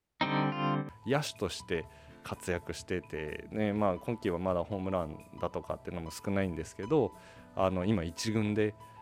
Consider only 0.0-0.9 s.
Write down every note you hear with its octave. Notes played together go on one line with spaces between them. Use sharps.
D3 G3 C4 D#4
F4